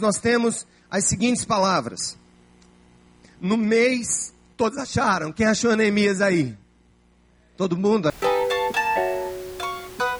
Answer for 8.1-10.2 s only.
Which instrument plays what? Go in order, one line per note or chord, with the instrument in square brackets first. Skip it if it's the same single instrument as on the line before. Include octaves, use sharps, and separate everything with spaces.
[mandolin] D#4 A4 [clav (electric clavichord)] G4 B4 G#5
[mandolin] F5 A5 C#6
A#3 A5
[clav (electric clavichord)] F#4 C#5 E5
[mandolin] F5 C#6
B4 F#5 D#6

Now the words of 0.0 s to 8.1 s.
nós temos as seguintes palavras. No mês, todos acharam. Quem achou Neemias aí? Todo mundo